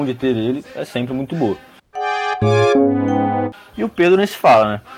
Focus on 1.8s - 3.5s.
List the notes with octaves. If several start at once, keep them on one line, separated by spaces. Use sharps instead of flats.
G#4 D5 F#5 G5
A2 F4 G#4 C#5 F5 G#5 D6
G#2 B3 C#4
G5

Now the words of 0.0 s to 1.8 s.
de ter ele é sempre muito boa.